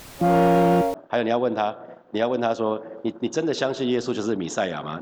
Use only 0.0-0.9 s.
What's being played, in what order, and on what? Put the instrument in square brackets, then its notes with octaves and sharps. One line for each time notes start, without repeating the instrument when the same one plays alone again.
[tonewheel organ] F3 [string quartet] C#4 A#4 [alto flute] F5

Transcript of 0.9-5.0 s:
还有你要问他，你要问他说：，你你真的相信耶稣就是弥赛亚吗？